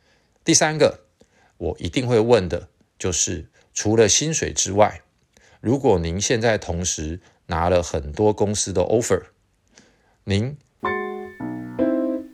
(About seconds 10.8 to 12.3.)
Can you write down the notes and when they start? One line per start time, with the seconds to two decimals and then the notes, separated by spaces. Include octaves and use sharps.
10.83 G#3 F#4 C6 A6 C#7
11.40 B1
11.79 C4 D#4 E4 C5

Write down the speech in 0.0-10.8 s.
第三个，我一定会问的就是，除了薪水之外，如果您现在同时拿了很多公司的 offer，您